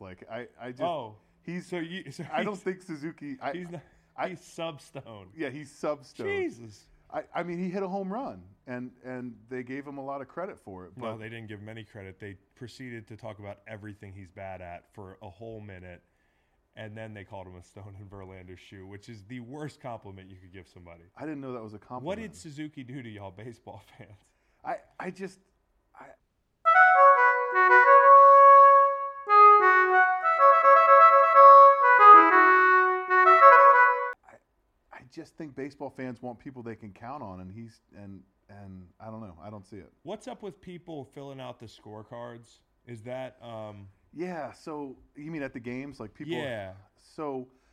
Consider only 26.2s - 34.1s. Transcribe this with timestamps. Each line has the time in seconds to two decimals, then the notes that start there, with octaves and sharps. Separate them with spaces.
26.67 E5
26.75 F#5
26.96 C#5
27.17 B4
27.54 F#4
27.70 B4
27.86 C#5
28.02 C#5
29.29 G#4
29.61 F#4
29.93 F#5
30.24 E5
30.40 C#5
30.52 E5
30.64 C#5
30.76 E5
30.88 C#5
31.00 E5
31.11 C#5
31.23 E5
31.35 C#5
31.83 B4
31.99 G#4
32.15 E4
32.31 F#4
33.10 F#4
33.26 E5
33.42 C#5
33.52 B4
33.58 C#5
33.74 B4